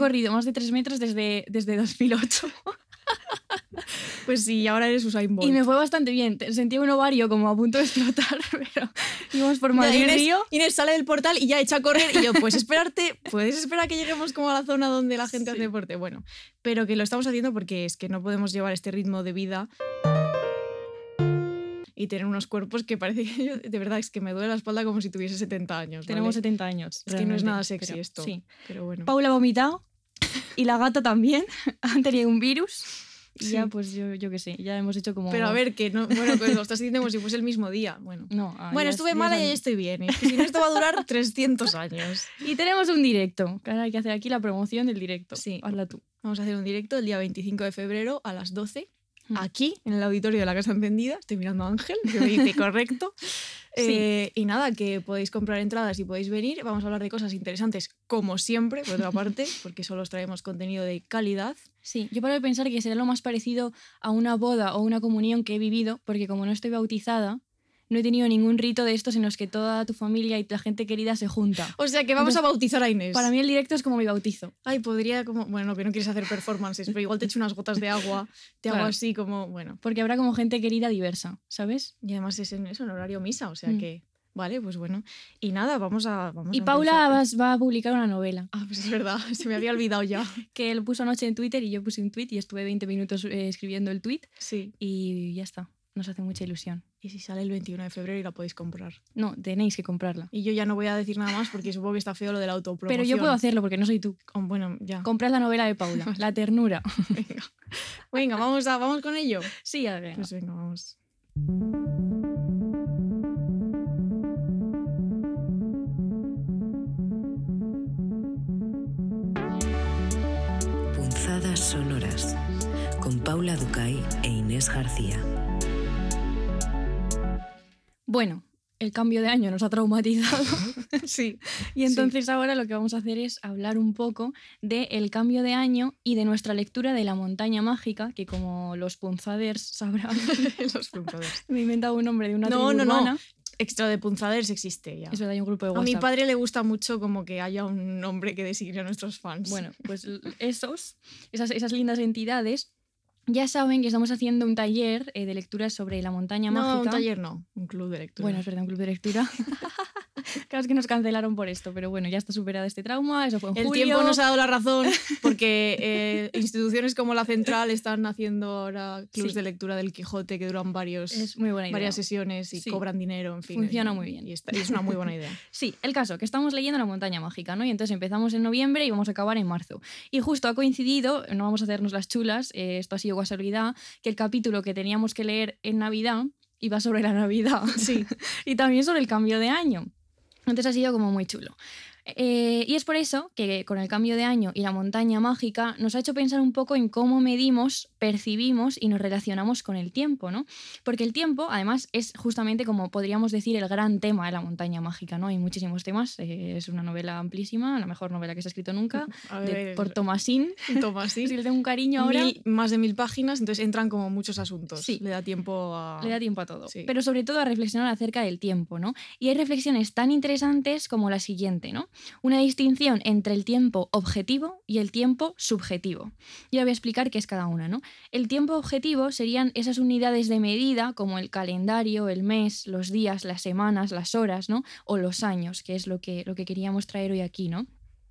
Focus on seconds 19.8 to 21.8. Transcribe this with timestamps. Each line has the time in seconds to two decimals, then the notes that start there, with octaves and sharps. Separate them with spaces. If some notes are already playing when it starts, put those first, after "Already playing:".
Already playing: C5 D5
20.04 D#3 D5
20.15 D#5
20.24 D5
20.34 C5
20.43 A#4
21.19 D3 F4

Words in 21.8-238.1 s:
y tener unos cuerpos que parece que yo, de verdad es que me duele la espalda como si tuviese 70 años. Tenemos ¿vale? 70 años. Es que no es nada sexy pero esto. Sí. Pero bueno. Paula ha vomitado y la gata también. Han tenido un virus. Y Sí. ya, pues yo, yo qué sé, ya hemos hecho como. Pero a ver, que no, bueno, pues lo estás diciendo como si fuese el mismo día. Bueno, No, ah, bueno estuve mala y ya estoy bien. Es que si no, esto va a durar 300 años. Y tenemos un directo. ahora hay que hacer aquí la promoción del directo. Sí. Hazla tú. Vamos a hacer un directo el día 25 de febrero a las 12, Mm. Aquí, en el auditorio de la Casa Encendida. Estoy mirando a Ángel, que me dice correcto. Eh, y nada, que podéis comprar entradas y podéis venir. Vamos a hablar de cosas interesantes, como siempre, por otra parte, porque solo os traemos contenido de calidad. Sí, yo paro de pensar que será lo más parecido a una boda o una comunión que he vivido, porque como no estoy bautizada, no he tenido ningún rito de estos en los que toda tu familia y la gente querida se junta. O sea que vamos Entonces, a bautizar a Inés. Para mí el directo es como mi bautizo. Ay, podría como. Bueno, que no quieres hacer performances, pero igual te echo unas gotas de agua, te hago así como. Bueno. Porque habrá como gente querida diversa, ¿sabes? Y además es en eso, en horario misa, o sea Mm. que. Vale, pues bueno. Y nada, vamos a. Vamos Y a Paula vas- va a publicar una novela Ah, pues es verdad, se me había olvidado ya. que él puso anoche en Twitter y yo puse un tweet y estuve 20 minutos eh, escribiendo el tweet Sí. y ya está. Nos hace mucha ilusión. Y si sale el 21 de febrero y la podéis comprar. No, tenéis que comprarla. Y yo ya no voy a decir nada más porque supongo que está feo lo de la autopromoción. Pero yo puedo hacerlo porque no soy tú. Con- Bueno, ya. Comprad la novela de Paula, La ternura. Venga, venga vamos, a, vamos con ello. Sí, a ver. Pues venga, vamos. Punzadas sonoras con Paula Ducay e Inés García. Bueno, el cambio de año nos ha traumatizado. Sí. Y entonces ahora lo que vamos a hacer es hablar un poco del cambio de año y de nuestra lectura de La montaña mágica, que como los punzaders sabrán, Los punzaders. me he inventado un nombre de una No, tribu no, no. Extra de punzaders existe ya. Es verdad, hay un grupo de A WhatsApp. mi padre le gusta mucho como que haya un nombre que designe a nuestros fans. Bueno, pues esos, esas, esas lindas entidades ya saben que estamos haciendo un taller eh, de lectura sobre la montaña no, mágica. un taller no, un club de lectura. Bueno, es verdad, un club de lectura. claro, es que nos cancelaron por esto, pero bueno, ya está superado este trauma, eso fue en el julio. tiempo nos ha dado la razón porque eh, instituciones como la Central están haciendo ahora clubs Sí. de lectura del Quijote que duran varios, Es muy buena idea. varias sesiones y Sí. cobran dinero, en fin. Funciona y- muy bien. Y, está- y es una muy buena idea. Sí, el caso, que estamos leyendo La montaña mágica, ¿no? Y entonces empezamos en noviembre y vamos a acabar en marzo. Y justo ha coincidido, no vamos a hacernos las chulas, eh, esto ha sido casualidad, que el capítulo que teníamos que leer en Navidad iba sobre la Navidad. Sí. y también sobre el cambio de año. Entonces ha sido como muy chulo. Eh, y es por eso que con el cambio de año y la montaña mágica nos ha hecho pensar un poco en cómo medimos, percibimos y nos relacionamos con el tiempo, ¿no? Porque el tiempo, además, es justamente como podríamos decir el gran tema de la montaña mágica, ¿no? Hay muchísimos temas, eh, es una novela amplísima, la mejor novela que se ha escrito nunca, de- por Thomasín. Tomás, sí. Si le tengo un cariño ahora, Mil- más de mil páginas, entonces entran como muchos asuntos. Sí. Le da tiempo a. le da tiempo a todo. Sí. Pero sobre todo a reflexionar acerca del tiempo, ¿no? Y hay reflexiones tan interesantes como la siguiente, ¿no? Una distinción entre el tiempo objetivo y el tiempo subjetivo. Y ahora voy a explicar qué es cada una, ¿no? El tiempo objetivo serían esas unidades de medida como el calendario, el mes, los días, las semanas, las horas, ¿no? O los años, que es lo que, lo que queríamos traer hoy aquí, ¿no?